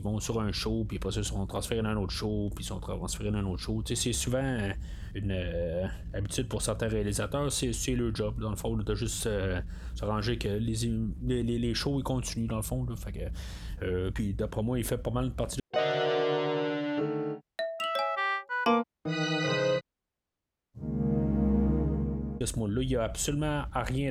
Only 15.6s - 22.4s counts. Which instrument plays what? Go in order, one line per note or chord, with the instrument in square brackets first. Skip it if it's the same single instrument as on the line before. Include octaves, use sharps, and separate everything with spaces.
[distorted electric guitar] D4 F#5 [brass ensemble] F#4 A#4 [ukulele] C5 D#5 E5
[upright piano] D3 D#3 A3
[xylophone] E5
[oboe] E5 [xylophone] F7 F#7
[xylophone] C#5 G#5
[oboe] G4
B4
[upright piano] A#3 [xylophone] B4 A5 C6 [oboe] D6
[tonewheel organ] D#3 [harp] E3 [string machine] D#6 F#6 B6
[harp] A#1 C#3 D#7 [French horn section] D#4 G#4 C5
[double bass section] C#2 D#3 G#3 A#3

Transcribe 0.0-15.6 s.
vont sur un show, puis après ils sont transférés dans un autre show, puis ils sont transférés dans un autre show. C'est souvent une habitude pour certains réalisateurs, c'est le job, dans le fond, de juste s'arranger que les, les, les, shows ils continuent, dans le fond. fait que, euh, puis d'après moi, il fait pas mal partie